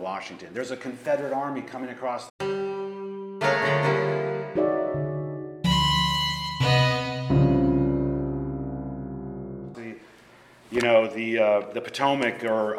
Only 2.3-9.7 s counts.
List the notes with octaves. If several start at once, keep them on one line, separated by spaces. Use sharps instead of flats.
G3
A3 A#3 D4 G#4 A#4 C#5
D3 F3 F#3 F#4 F#5 G5
D3 F3 G3 A#3 E4
D#4 F#4 G#4 C#5 D5 E5
D3
D2 F3 B5 C6
C3 B3 D#5
C2 C#3 F3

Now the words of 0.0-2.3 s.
Washington. There's a Confederate army coming across